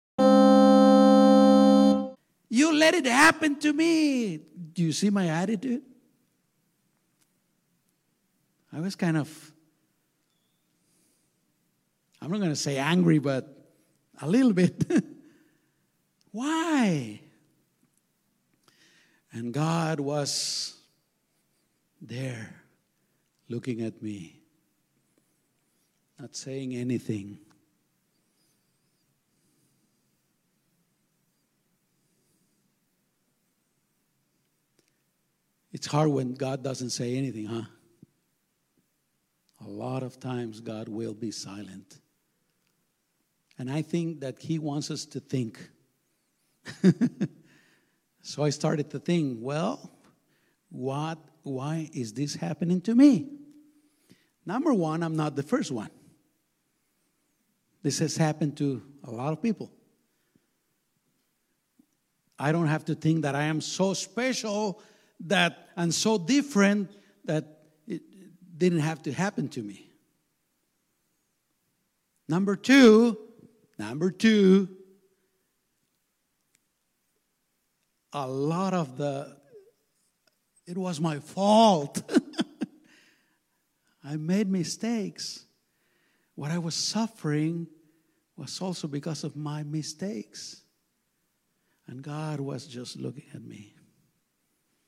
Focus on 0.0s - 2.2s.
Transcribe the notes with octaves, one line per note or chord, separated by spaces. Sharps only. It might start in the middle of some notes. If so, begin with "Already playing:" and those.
G#3 C4 C#4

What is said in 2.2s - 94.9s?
you let it happen to me. Do you see my attitude? I was kind of, I'm not going to say angry, but a little bit. Why? And God was there looking at me, not saying anything. It's hard when God doesn't say anything, huh? A lot of times God will be silent. And I think that He wants us to think. so I started to think, well, what, why is this happening to me? Number one, I'm not the first one. This has happened to a lot of people. I don't have to think that I am so special that and so different that didn't have to happen to me. Number two, number two, a lot of the, it was my fault. I made mistakes. What I was suffering was also because of my mistakes. And God was just looking at me,